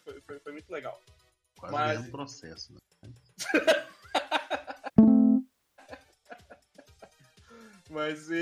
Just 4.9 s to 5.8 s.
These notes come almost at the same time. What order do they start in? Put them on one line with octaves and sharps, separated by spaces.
A3 D4 C4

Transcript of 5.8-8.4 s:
Mas,